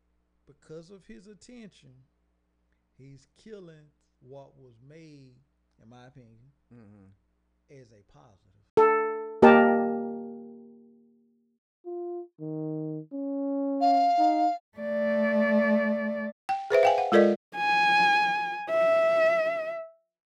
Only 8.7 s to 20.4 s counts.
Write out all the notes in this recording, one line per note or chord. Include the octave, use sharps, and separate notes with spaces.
A4
A#3 G4 A#4 D#5 A5
F4
D#3
C#4
F5
D#4
A3 D5
G5
G#4 B4 C5 E5
F5 G5 G#5
F#5
G#3 F4 A4 A#4 D5 D#5
G#5
E5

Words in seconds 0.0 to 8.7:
because of his attention, he's killing what was made, in my opinion, hmm as a positive.